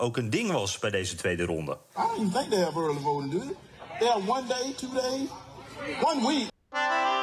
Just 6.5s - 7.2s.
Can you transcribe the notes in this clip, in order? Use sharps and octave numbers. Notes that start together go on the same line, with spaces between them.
C4 D4
E4
G4